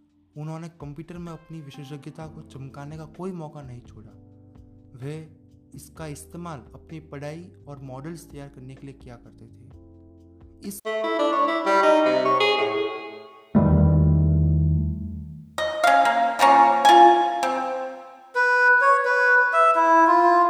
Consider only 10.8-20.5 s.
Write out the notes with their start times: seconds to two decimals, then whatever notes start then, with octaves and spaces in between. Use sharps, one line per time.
10.86 A3
11.04 E4
11.19 D4
11.32 C#5
11.48 E4
11.66 G3
11.83 D#4
12.05 C3
12.25 C#5
12.40 G#4
12.58 A2
13.55 E2 D#3 G3 A3
15.58 D#5
15.84 C#4 F5
16.05 A#3
16.39 E3 F3 A#3 C#4
16.85 F4 G#5
17.43 C4
18.35 B4
18.81 C#5
19.05 B4
19.53 E5
19.75 E4
20.07 F4